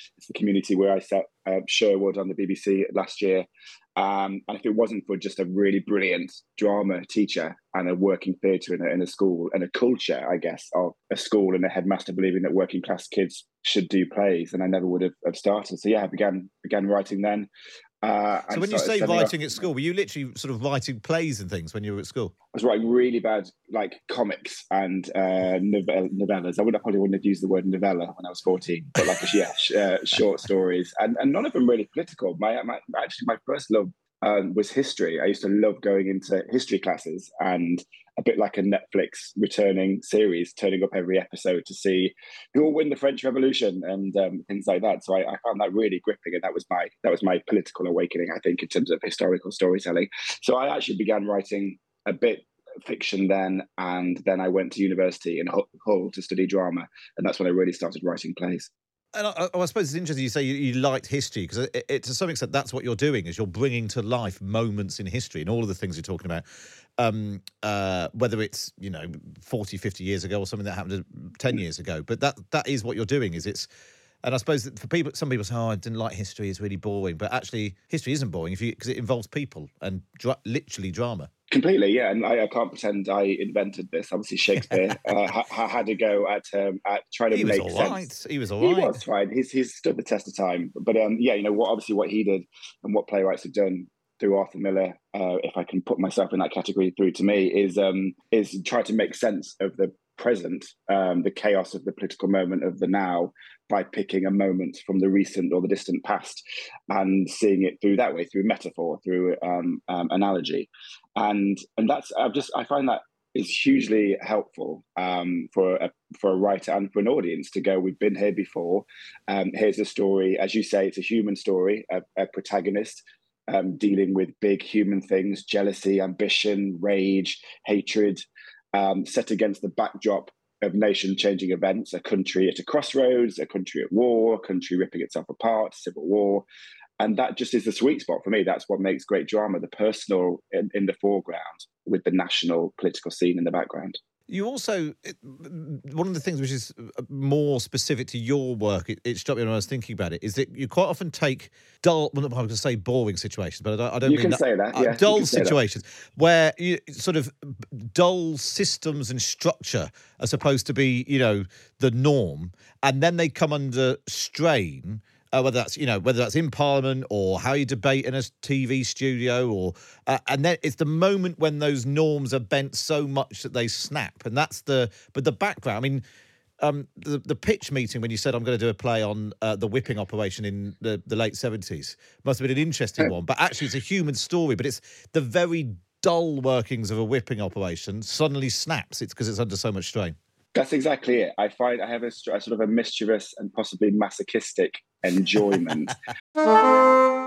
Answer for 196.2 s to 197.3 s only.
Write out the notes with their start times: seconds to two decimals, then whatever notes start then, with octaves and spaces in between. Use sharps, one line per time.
196.37 D#4
196.45 A3
196.54 A4
196.62 C4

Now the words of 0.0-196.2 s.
It's the community where I set uh, Sherwood on the BBC last year. Um, and if it wasn't for just a really brilliant drama teacher and a working theatre in a, in a school and a culture, I guess, of a school and a headmaster believing that working class kids should do plays, then I never would have, have started. So yeah, I began began writing then. Uh, So when you say writing at school, were you literally sort of writing plays and things when you were at school? I was writing really bad, like comics and uh, novell- novellas. I would probably wouldn't have used the word novella when I was fourteen, but like yeah, sh- uh, short stories, and and none of them really political. My, my actually my first love um, was history. I used to love going into history classes, and a bit like a Netflix returning series, turning up every episode to see who will win the French Revolution and um, things like that. So I, I found that really gripping, and that was my that was my political awakening. I think in terms of historical storytelling. So I actually began writing a bit fiction then, and then I went to university in Hull Hull to study drama, and that's when I really started writing plays. And I, I suppose it's interesting you say you, you liked history because it, it, to some extent that's what you're doing is you're bringing to life moments in history and all of the things you're talking about. Um, uh, whether it's you know 40, 50 years ago or something that happened 10 years ago, but that that is what you're doing. Is it's and I suppose that for people, some people say, "Oh, I didn't like history; it's really boring." But actually, history isn't boring if you because it involves people and dra- literally drama. Completely, yeah, and I, I can't pretend I invented this. Obviously, Shakespeare uh, ha- ha- had a go at um, at trying to He was make all sense. right. He was all he right. was fine. He's he's stood the test of time. But um, yeah, you know what? Obviously, what he did and what playwrights have done through Arthur Miller, uh, if I can put myself in that category, through to me is um, is try to make sense of the present, um, the chaos of the political moment of the now, by picking a moment from the recent or the distant past and seeing it through that way, through metaphor, through um, um, analogy, and and that's I've just I find that is hugely helpful um, for a for a writer and for an audience to go. We've been here before. Um, here's a story, as you say, it's a human story, a, a protagonist um, dealing with big human things: jealousy, ambition, rage, hatred, um, set against the backdrop of nation-changing events. A country at a crossroads, a country at war, a country ripping itself apart, civil war. And that just is the sweet spot for me. That's what makes great drama: the personal in, in the foreground, with the national political scene in the background. You also it- one of the things which is uh, more specific to your work. It, it struck me when I was thinking about it is that you quite often take dull. Well, I'm going to say boring situations, but I don't. I don't You mean can say that, uh, yeah, dull say that. situations where you sort of dull systems and structure are supposed to be, you know, the norm, and then they come under strain. Uh, whether that's you know whether that's in Parliament or how you debate in a TV studio, or uh, and then it's the moment when those norms are bent so much that they snap, and that's the but the background. I mean, um, the the pitch meeting when you said I'm going to do a play on uh, the whipping operation in the, the late seventies must have been an interesting one, but actually it's a human story, but it's the very dull workings of a whipping operation suddenly snaps. It's because it's under so much strain. That's exactly it. I find I have a, a sort of a mischievous and possibly masochistic enjoyment